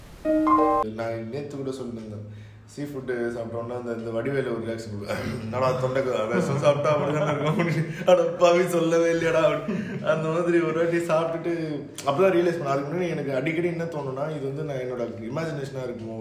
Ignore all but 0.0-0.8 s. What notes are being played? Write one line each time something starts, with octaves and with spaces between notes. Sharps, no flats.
D#4 D#5
C6
A#4 D5 G5